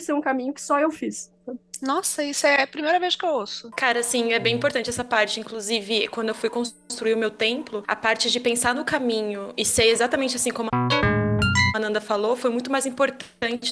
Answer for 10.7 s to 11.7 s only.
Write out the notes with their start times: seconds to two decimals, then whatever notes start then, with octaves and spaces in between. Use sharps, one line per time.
10.73 B2
10.90 D4 B4 C#5
11.03 D#1 A2 G#3 D4
11.42 F#2 B2 G3 F6
11.55 B5 B6 C7